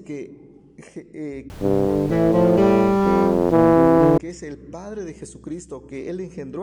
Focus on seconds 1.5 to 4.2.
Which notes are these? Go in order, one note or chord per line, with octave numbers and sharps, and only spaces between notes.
G2 C3
D3
A2 E3
F3
G3
F2
A#2 E3
C3
D3